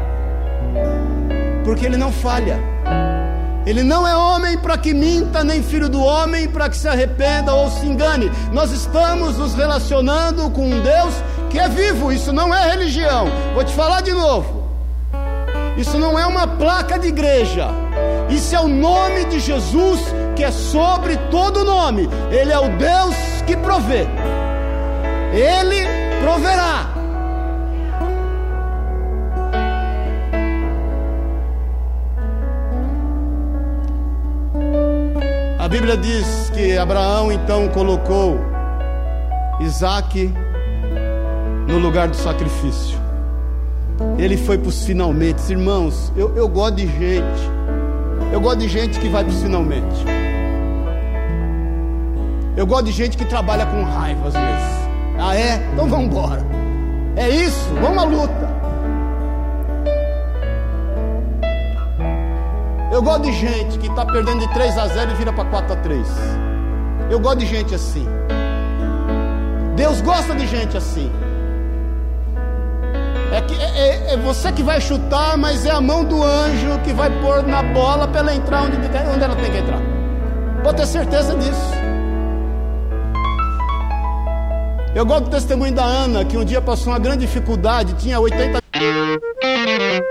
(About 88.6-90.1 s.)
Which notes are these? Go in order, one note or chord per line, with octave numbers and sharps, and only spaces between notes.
D3
D#3 A4
A#4
A#4
A#4
C5
C4
A#3
A3 C5
G3 A#4
F#3 C5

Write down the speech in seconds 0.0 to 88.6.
Porque Ele não falha. Ele não é homem para que minta, nem filho do homem para que se arrependa ou se engane. Nós estamos nos relacionando com um Deus que é vivo, isso não é religião. Vou te falar de novo. Isso não é uma placa de igreja. Isso é o nome de Jesus que é sobre todo nome. Ele é o Deus que provê. Ele proverá. A Bíblia diz que Abraão então colocou Isaac no lugar do sacrifício. Ele foi para os finalmente. Irmãos, eu, eu gosto de gente. Eu gosto de gente que vai para os finalmente. Eu gosto de gente que trabalha com raiva às vezes. Ah, é? Então vamos embora. É isso, vamos à luta. Eu gosto de gente que está perdendo de 3 a 0 e vira para 4 a 3. Eu gosto de gente assim. Deus gosta de gente assim. É, que, é, é, é, você que vai chutar, mas é a mão do anjo que vai pôr na bola para ela entrar onde, onde ela tem que entrar. Pode ter certeza disso. Eu gosto do testemunho da Ana, que um dia passou uma grande dificuldade, tinha 80